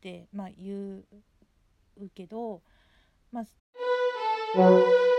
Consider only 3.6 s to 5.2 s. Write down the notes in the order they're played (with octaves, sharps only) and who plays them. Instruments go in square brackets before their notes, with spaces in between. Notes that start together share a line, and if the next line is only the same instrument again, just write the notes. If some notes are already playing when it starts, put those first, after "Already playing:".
[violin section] B4
A4
[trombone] F#3 [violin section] B4